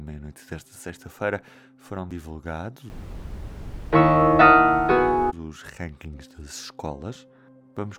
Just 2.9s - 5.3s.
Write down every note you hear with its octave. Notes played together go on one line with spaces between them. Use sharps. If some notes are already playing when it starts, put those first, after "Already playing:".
D#2 E4 C#6 E6
E5 F#5 A5 A#5 D#6 F6
B3 F#4 G#4